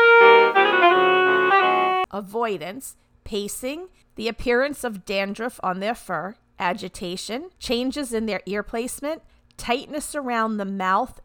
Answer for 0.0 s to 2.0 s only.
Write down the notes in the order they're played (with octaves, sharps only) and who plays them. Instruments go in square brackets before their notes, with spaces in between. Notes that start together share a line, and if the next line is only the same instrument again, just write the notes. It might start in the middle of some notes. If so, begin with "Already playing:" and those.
Already playing: [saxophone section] A#4
B2 G3 A#3 D#4
A#2 G3 C4 G4
G#4
F#4
F4
F2 C#3 F3 F#4
C#3 F3 A3
G4
A#2 F3 G#3 C#4 F#4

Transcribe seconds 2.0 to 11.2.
avoidance, pacing, the appearance of dandruff on their fur, agitation, changes in their ear placement, tightness around the mouth